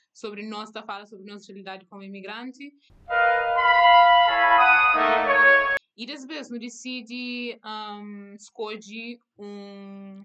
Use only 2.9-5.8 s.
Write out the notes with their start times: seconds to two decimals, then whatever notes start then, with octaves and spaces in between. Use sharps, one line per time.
3.09 A#4 B4 D#5 F5
3.58 F5 B5
4.27 E4 A4 C#5 F5 G#5 B5
4.58 F#5 D#6
4.95 A3 A#3 D#4
5.27 C#5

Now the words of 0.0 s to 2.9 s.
sobre tá fala sobre nossa realidade como imigrante.